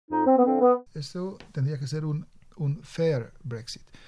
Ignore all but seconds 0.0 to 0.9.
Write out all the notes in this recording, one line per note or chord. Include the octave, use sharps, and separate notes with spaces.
F2 D#4
C4
B3
D3 F3 C4
B3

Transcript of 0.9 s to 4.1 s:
Eso tendría que ser un, un fair Brexit.